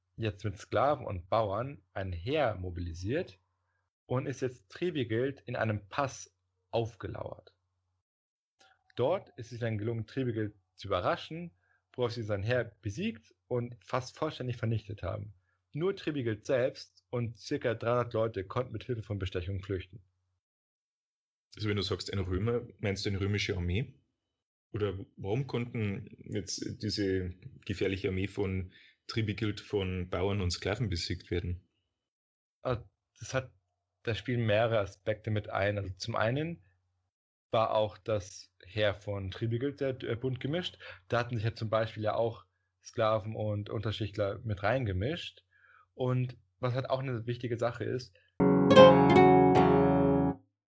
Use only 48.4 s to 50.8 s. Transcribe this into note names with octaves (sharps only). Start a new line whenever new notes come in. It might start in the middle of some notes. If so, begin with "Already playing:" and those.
Already playing: E2 C#3 F#3
C#5
E2 C#3 F#3 C5
F4
F#4
E2 C#3 F#3